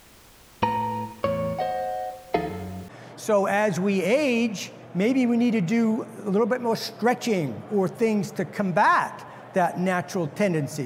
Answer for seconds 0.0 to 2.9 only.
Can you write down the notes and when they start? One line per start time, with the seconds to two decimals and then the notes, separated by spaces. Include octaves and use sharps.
0.63 A2 B4 A5 A#5
1.24 E2 A2 C#5
1.59 C5 D#5 F#5
2.34 D#2 F3 D#4 G#4 A4 F5
2.50 F#2